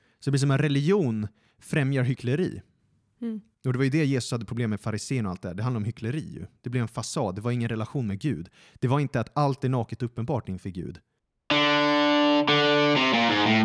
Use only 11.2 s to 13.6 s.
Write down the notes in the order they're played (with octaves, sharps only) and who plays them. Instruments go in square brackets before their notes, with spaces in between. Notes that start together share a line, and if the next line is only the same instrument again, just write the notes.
[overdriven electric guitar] D3
D3
C3
A#2
G#2
A2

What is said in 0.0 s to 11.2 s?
Så det blir som en religion främjar hyckleri. Mm. Och det var ju det Jesus hade problem med farisén och allt det där. Det handlar om hyckleri ju. Det blev en fasad, det var ingen relation med Gud. Det var inte att allt är naket uppenbart inför Gud.